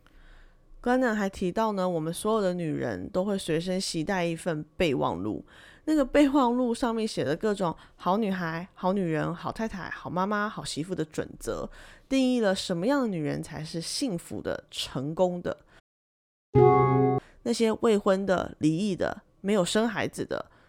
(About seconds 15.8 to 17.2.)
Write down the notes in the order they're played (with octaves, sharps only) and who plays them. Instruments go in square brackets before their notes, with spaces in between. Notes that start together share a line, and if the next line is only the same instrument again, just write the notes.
[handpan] C3 F#4 [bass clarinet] G#4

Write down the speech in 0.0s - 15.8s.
格兰还提到呢，我们所有的女人都会随身携带一份备忘录。那个备忘录上面写的各种好女孩、好女人、好太太、好妈妈、好媳妇的准则，定义了什么样的女人才是幸福的、成功的。